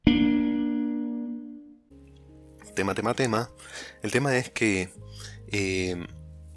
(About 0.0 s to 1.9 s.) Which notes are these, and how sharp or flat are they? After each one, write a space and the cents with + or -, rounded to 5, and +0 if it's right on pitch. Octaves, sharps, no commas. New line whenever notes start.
A#3 +30 D4 +0